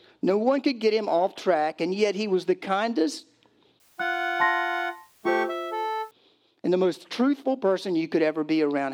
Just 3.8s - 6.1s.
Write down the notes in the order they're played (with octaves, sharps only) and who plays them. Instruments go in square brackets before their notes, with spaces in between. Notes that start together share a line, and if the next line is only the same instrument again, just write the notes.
[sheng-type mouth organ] F4 F#5 [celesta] F#6
[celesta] A5 C6 A#6
[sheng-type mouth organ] A3 G4 C#6 [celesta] F4 C5
[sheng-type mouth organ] E5
A4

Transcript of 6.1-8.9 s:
and the most truthful person you could ever be around.